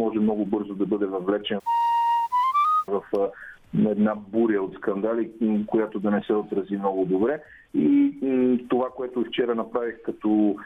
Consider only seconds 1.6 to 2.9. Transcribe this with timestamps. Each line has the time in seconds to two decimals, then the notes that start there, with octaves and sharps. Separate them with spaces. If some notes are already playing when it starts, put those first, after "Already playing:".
1.66 A#5
2.32 B5
2.43 C6
2.53 D6
2.65 D#6